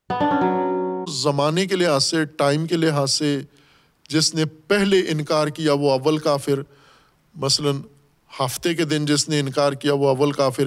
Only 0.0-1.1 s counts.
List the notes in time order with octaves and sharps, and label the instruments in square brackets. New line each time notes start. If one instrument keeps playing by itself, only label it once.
[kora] B3
D4
C#4
F#3